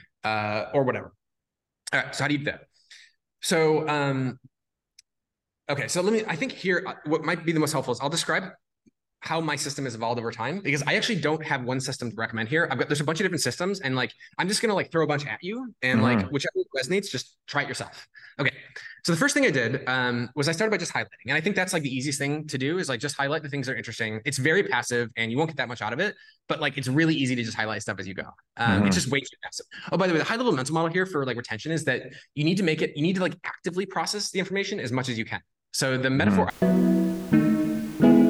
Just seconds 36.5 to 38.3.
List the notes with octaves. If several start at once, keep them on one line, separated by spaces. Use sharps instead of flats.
F#3 B3 E4
D#3 A3 D#4
D#3 G#3 B3 E4 G#4